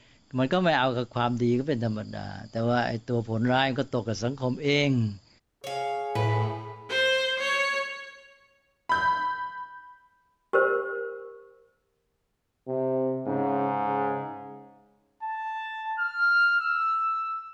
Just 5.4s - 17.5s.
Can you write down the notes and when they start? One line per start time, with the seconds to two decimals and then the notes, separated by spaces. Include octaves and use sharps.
5.64 G#4 C#5 F5
6.15 A2 B4
6.90 C5
7.39 C#5
8.89 B5 G6
10.53 G4 A#4 C5
12.68 C3
13.27 G#2 C#3
13.87 C#3
15.23 A5
15.99 F6
16.60 E6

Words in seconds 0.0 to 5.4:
มันก็ไม่เอากับความดีก็เป็นธรรมดา แต่ว่าไอ้ตัวผลร้ายก็ตกกับสังคมเอง